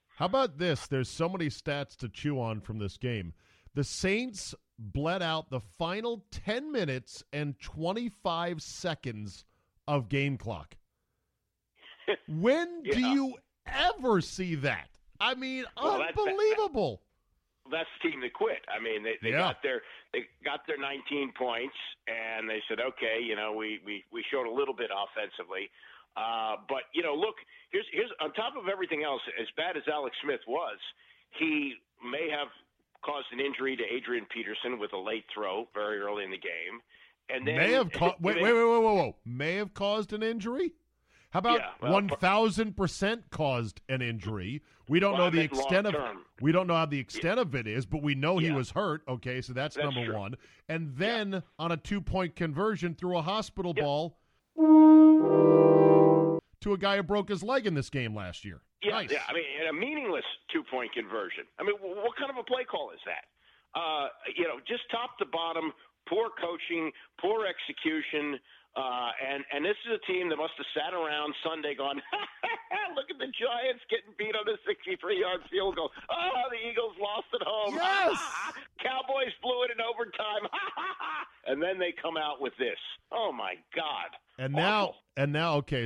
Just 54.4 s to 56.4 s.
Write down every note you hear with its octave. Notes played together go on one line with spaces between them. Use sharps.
D#4
D#3 G3 E4 F4 G4 B4